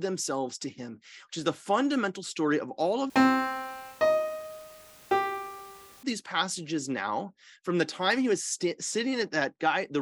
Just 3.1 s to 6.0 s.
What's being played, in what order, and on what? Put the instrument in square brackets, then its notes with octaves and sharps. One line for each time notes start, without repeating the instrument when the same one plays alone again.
[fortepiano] C4
D#5
G4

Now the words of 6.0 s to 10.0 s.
these passages now. From the time he was sti- sitting at that guy, the